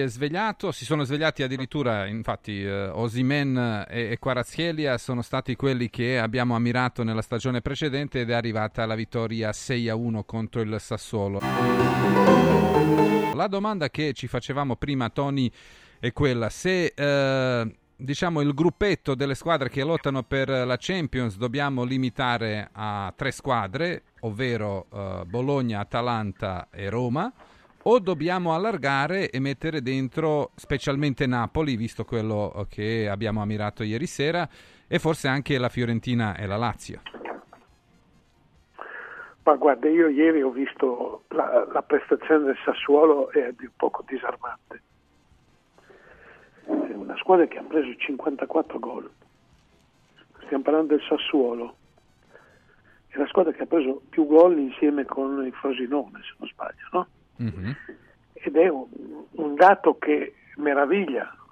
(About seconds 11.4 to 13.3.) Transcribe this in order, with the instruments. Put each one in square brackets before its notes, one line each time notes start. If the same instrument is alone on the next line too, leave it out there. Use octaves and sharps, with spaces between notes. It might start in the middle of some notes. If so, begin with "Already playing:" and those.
Already playing: [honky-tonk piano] C2
B2
C2
G3
B4
E2 C5
G#3 A#4
D#3 A4
G#3 A4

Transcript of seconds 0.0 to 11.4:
è svegliato, si sono svegliati addirittura, infatti eh, Osimen e, e sono stati quelli che abbiamo ammirato nella stagione precedente ed è arrivata la vittoria 6-1 contro il Sassuolo.